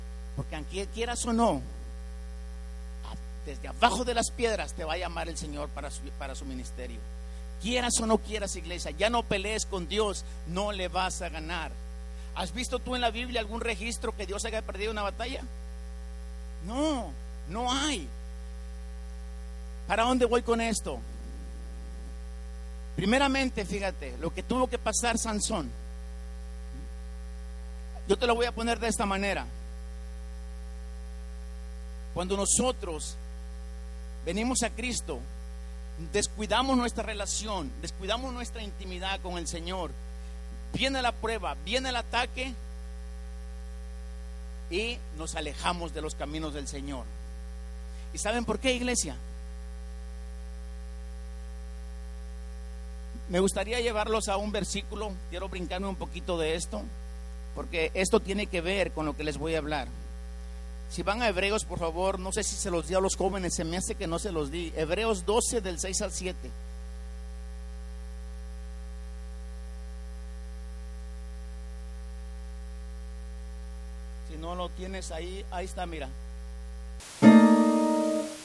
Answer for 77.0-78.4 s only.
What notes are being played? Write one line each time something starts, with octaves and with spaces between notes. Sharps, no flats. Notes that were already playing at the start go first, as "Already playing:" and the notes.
A3 A#3 D#4 D5 D#5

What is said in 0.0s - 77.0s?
Porque aunque quieras o no, desde abajo de las piedras te va a llamar el Señor para su, para su ministerio. Quieras o no quieras, iglesia, ya no pelees con Dios, no le vas a ganar. ¿Has visto tú en la Biblia algún registro que Dios haya perdido una batalla? No, no hay. ¿Para dónde voy con esto? Primeramente, fíjate, lo que tuvo que pasar Sansón. Yo te lo voy a poner de esta manera. Cuando nosotros venimos a Cristo, descuidamos nuestra relación, descuidamos nuestra intimidad con el Señor, viene la prueba, viene el ataque y nos alejamos de los caminos del Señor. ¿Y saben por qué, iglesia? Me gustaría llevarlos a un versículo, quiero brincarme un poquito de esto, porque esto tiene que ver con lo que les voy a hablar. Si van a Hebreos, por favor, no sé si se los di a los jóvenes, se me hace que no se los di. Hebreos 12 del 6 al 7. no lo tienes ahí, ahí está, mira.